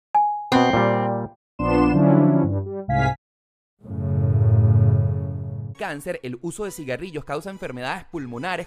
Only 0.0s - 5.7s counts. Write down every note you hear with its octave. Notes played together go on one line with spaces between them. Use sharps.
G#5
B2 B3 C4
A#2 G3
A#1 F3 B3 D4 C6 E7
D3 F3 F#3 C#4 D4 E4
G2 G3
G3
C2 G#2 C3 F5 G#5 B6
F#2 A2 C#3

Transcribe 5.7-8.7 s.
cáncer, el uso de cigarrillos causa enfermedades pulmonares